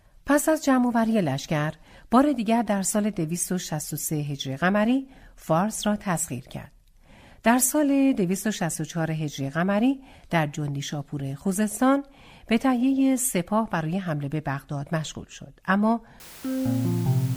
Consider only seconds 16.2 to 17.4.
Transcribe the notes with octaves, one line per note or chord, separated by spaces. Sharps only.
C4
A#2
F3
C3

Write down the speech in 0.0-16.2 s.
پس از جمعوری لشکر بار دیگر در سال 263 هجری قمری فارس را تسخیر کرد. در سال 264 هجری قمری در جندی شاپور خوزستان به تهیه سپاه برای حمله به بغداد مشغول شد اما